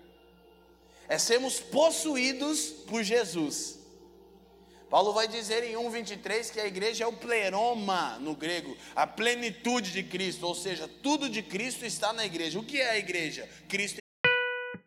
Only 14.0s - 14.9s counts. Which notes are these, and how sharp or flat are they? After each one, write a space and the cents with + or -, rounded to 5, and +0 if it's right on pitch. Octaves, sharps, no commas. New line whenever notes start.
B4 -5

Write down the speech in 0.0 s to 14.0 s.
É sermos possuídos por Jesus. Paulo vai dizer em 1,23 que a igreja é o pleroma no grego, a plenitude de Cristo, ou seja, tudo de Cristo está na igreja. O que é a igreja? Cristo